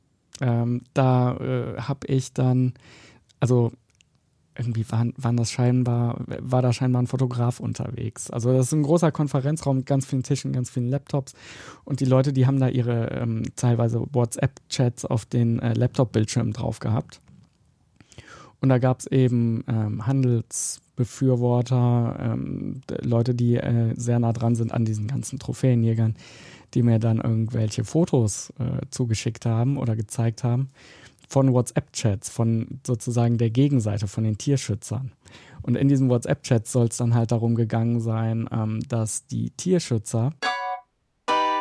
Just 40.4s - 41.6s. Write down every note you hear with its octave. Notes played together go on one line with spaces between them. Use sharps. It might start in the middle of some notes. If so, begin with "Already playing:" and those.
C#5 F#5 B5 D6
D#4 G4 B4 D5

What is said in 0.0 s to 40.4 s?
Ähm, da äh, habe ich dann, also irgendwie waren, waren das scheinbar, war da scheinbar ein Fotograf unterwegs. Also das ist ein großer Konferenzraum mit ganz vielen Tischen, ganz vielen Laptops und die Leute, die haben da ihre ähm, teilweise WhatsApp-Chats auf den äh, Laptop-Bildschirmen drauf gehabt. Und da gab es eben ähm, Handelsbefürworter, ähm, Leute, die äh, sehr nah dran sind an diesen ganzen Trophäenjägern, die mir dann irgendwelche Fotos äh, zugeschickt haben oder gezeigt haben von WhatsApp-Chats, von sozusagen der Gegenseite, von den Tierschützern. Und in diesen WhatsApp-Chats soll es dann halt darum gegangen sein, ähm, dass die Tierschützer